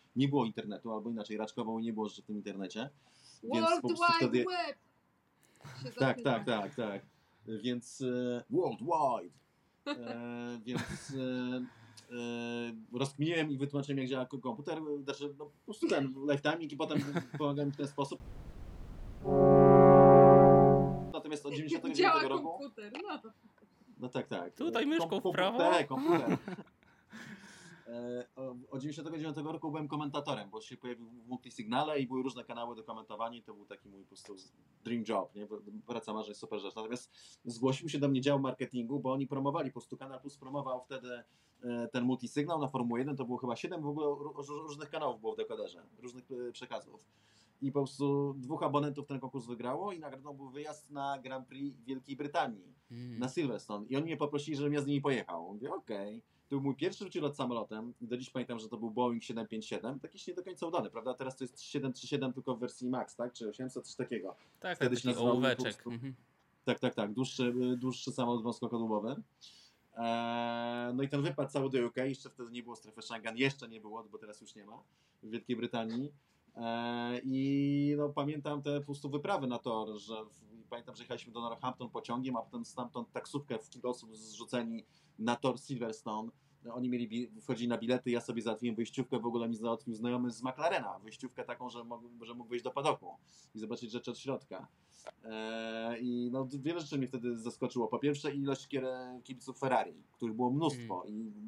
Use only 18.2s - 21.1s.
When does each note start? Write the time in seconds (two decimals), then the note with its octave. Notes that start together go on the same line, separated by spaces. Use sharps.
19.23 C#3 F#3 G3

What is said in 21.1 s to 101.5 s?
Natomiast od 99 Działa roku. komputer, no. No tak, tak. Tutaj myszką w Kompu- prawo. Tak, komputer. E, Od 99 roku byłem komentatorem, bo się pojawił w multisygnale i były różne kanały do komentowania i to był taki mój po prostu dream job, nie? Praca marzeń, super rzecz. Natomiast zgłosił się do mnie dział marketingu, bo oni promowali, po prostu Kanal Plus promował wtedy e, ten multisygnał na Formułę 1, to było chyba 7 w ogóle ró- ró- różnych kanałów było w dekoderze, różnych e, przekazów. I po prostu dwóch abonentów ten konkurs wygrało i nagrodą był wyjazd na Grand Prix Wielkiej Brytanii Mm. na Silverstone i oni mnie poprosili, żebym ja z nimi pojechał. Mówię, okej. To był mój pierwszy lot samolotem. Do dziś pamiętam, że to był Boeing 757. Taki nie do końca udany, prawda? Teraz to jest 737 tylko w wersji MAX, tak? Czy 800, coś takiego. Tak, tak, wtedy się taki nazywał ołóweczek. Mhm. Tak, tak, tak. Dłuższy, dłuższy samolot wąskokodubowy. Eee, no i ten wypad cały do UK, jeszcze wtedy nie było strefy Schengen, jeszcze nie było, bo teraz już nie ma, w Wielkiej Brytanii. Eee, I no, pamiętam te po prostu wyprawy na tor, że w, pamiętam, że jechaliśmy do Northampton pociągiem, a potem stamtąd taksówkę w kilka osób zrzuceni na tor Silverstone. Oni mieli, wchodzili na bilety, ja sobie załatwiłem wyjściówkę, w ogóle mi załatwił znajomy z McLarena, wyjściówkę taką, że mógł, że mógł wyjść do padoku i zobaczyć rzeczy od środka. Eee, I no, wiele rzeczy mnie wtedy zaskoczyło. Po pierwsze ilość kibiców Ferrari, których było mnóstwo i